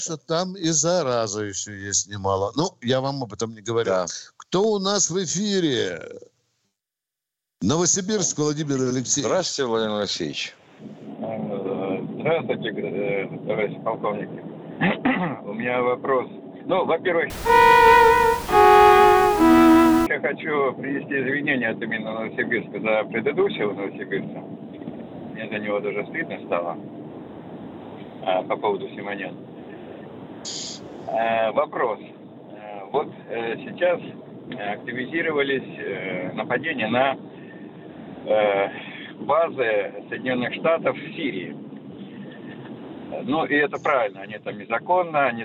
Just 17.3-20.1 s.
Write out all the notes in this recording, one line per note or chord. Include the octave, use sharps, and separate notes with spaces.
A#4 B4
F#4 G#4
B3 E4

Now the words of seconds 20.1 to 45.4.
я хочу принести извинения от имени Новосибирска за предыдущего новосибирца. Мне за него даже стыдно стало а, по поводу Симонян. А, вопрос. А, Вот э, сейчас активизировались э, нападения на э, базы Соединенных Штатов в Сирии. Ну, и это правильно, они там незаконно, они